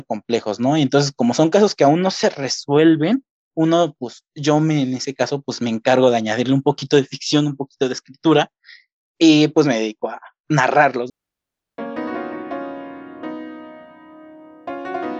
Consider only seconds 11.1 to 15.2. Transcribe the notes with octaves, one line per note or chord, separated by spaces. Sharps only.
A#3 C#4
B3 D#4
F#4
C#4 F4
D#4 F#4
C#4 F4
B3 D#4
C#4 F4
F#4
F4
B3 D#4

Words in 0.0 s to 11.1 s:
complejos, ¿no? Y entonces, como son casos que aún no se resuelven, uno, pues yo me, en ese caso, pues me encargo de añadirle un poquito de ficción, un poquito de escritura, y pues me dedico a narrarlos